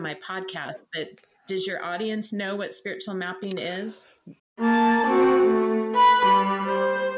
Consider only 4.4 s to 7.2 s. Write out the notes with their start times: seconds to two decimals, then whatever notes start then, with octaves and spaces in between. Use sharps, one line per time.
4.59 A#3 A5
5.07 C4 F#4
5.43 A3
5.95 B4 B5
6.26 G3
6.66 C5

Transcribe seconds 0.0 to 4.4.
my podcasts, but does your audience know what spiritual mapping is?